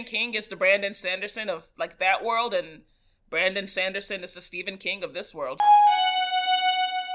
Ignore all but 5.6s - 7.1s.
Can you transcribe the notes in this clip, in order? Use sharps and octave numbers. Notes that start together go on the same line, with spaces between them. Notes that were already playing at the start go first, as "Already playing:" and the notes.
Already playing: G#5
F#5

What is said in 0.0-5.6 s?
King is the Brandon Sanderson of like that world, and Brandon Sanderson is the Stephen King of this world.